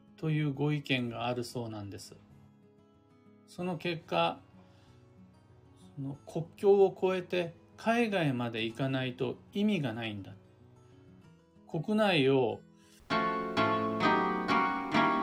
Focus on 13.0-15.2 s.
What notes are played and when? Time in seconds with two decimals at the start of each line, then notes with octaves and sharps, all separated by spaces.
13.10 F3 A3 C#4 F#4
13.57 A2 F3 A3 C#4
14.00 F#3 B3 D#4 G4
14.48 G3 A#3 C#4 F#4
14.92 D#3 G3 A#3 C#4 E4